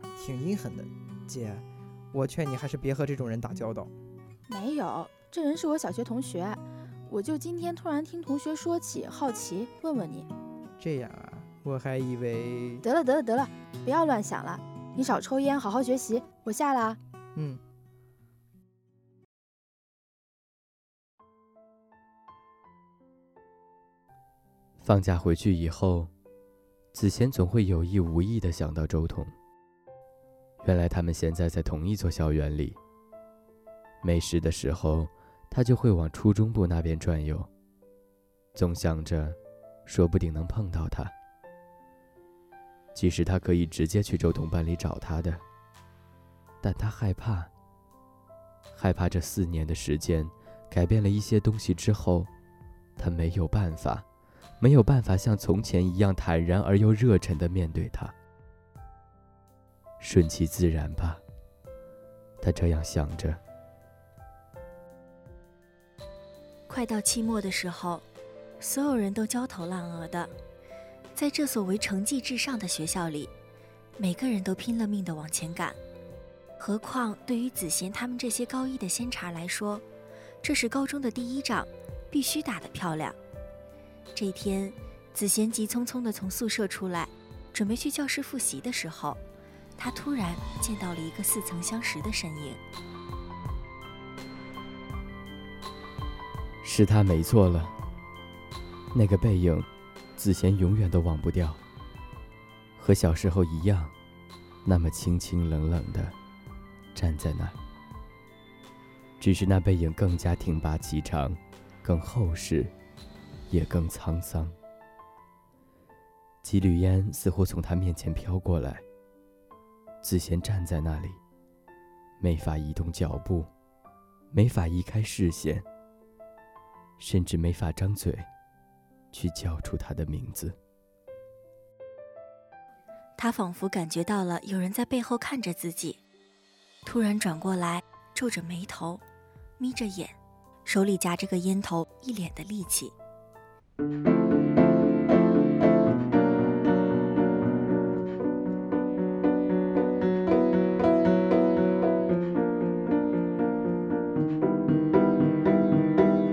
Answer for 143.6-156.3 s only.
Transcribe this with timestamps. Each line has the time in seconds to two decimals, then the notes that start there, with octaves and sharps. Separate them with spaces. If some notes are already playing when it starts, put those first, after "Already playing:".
143.79 D3
144.05 F3 A3 C4 E4
144.31 D3
144.57 F3 A3 C4 E4
144.82 D3
145.09 F3 A3 C4 E4
145.35 D3
145.61 F3 A3 C4 E4
145.87 B2
146.12 F#3 A#3 D4
146.39 B2
146.65 F#3 A#3 D4
146.91 B2
147.16 F#3 A#3 D4
147.42 B2
147.68 F#3 A#3 D4
147.93 F#3
148.20 B3 D4
148.46 F#3
148.72 B3 D4
148.98 F#3
149.24 B3 D4
149.50 F#3
149.75 B3 D4
150.01 F#3
150.27 B3 E4
150.53 F#3
150.80 B3 E4
151.05 F#3
151.31 B3 E4
151.57 F#3
151.82 B3 E4
152.09 F3
152.35 A#3 D4
152.61 F3
152.87 A#3 D4
153.13 F3
153.39 A#3 D4
153.65 F3
153.90 A#3 D4
154.16 D#3
154.42 G3 B3 E4
154.68 D#3
154.94 G3 B3 E4
155.20 D#3
155.45 G3 B3 E4
155.72 D#3
155.97 G3 B3 E4